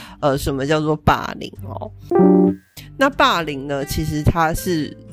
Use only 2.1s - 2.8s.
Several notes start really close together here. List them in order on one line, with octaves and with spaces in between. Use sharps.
F4 G4 F#3 D4